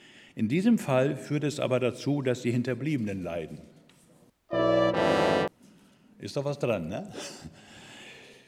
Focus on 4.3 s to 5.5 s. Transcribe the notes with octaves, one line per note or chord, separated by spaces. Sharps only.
B1 E4 D5
G#1 F2 A2 D3 E3 G3